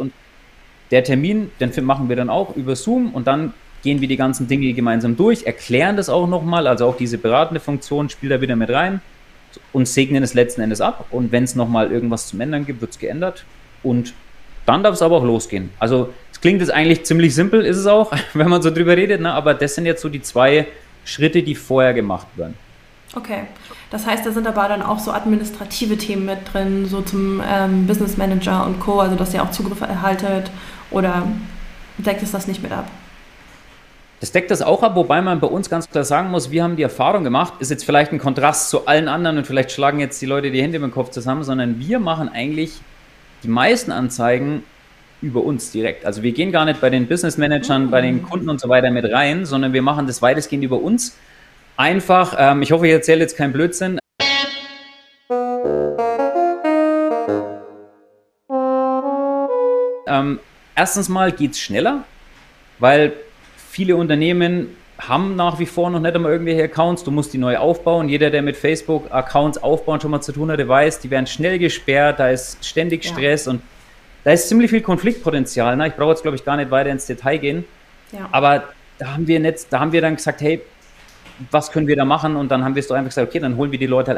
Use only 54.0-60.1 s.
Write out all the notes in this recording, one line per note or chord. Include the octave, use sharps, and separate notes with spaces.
C#4
B3
D2
A#3
C#4
F4
D#4
A#3
G#2
C4
C#4
B4